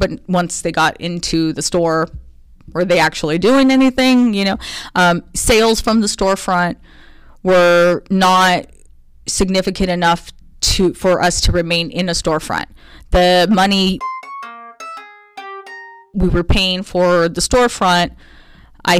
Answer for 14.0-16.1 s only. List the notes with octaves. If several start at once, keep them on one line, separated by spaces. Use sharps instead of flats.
C6
C#6
A#3
E5
G#4
G4
A#5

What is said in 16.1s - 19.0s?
we were paying for the storefront, I